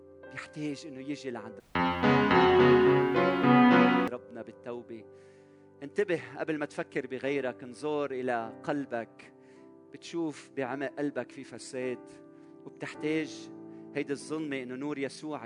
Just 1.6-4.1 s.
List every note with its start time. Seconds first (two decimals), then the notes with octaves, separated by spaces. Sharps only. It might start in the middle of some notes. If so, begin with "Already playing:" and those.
1.75 F2
2.03 C#3 G#3 B3
2.31 F2 F#4
2.59 C#3 G#3 B3
2.86 C#3
3.15 F#3 C#4 F4 B4
3.42 C#3 B3
3.71 F#3 C#4 F4 B4